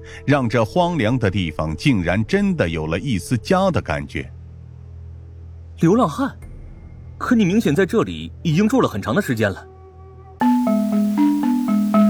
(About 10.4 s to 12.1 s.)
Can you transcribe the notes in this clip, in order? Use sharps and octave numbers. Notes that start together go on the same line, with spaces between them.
B3
G#3
G#3
D4
B3
G#3
G#3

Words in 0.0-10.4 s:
让这荒凉的地方竟然真的有了一丝家的感觉。流浪汉，可你明显在这里已经住了很长的时间了。